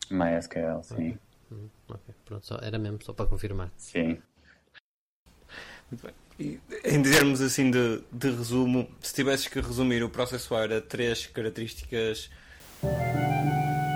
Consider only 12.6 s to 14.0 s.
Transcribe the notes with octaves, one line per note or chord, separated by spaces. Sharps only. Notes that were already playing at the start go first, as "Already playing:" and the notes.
E1 D5
F5
D3 F#5
G5
D3 F#5